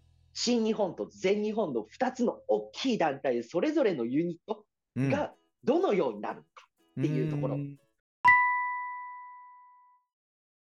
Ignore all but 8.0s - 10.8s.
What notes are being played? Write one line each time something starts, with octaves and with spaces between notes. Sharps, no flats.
B5 B6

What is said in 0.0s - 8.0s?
新日本と全日本の2つの大きい団体で、それぞれのユニットうん。がどのようになるのか。っていうところん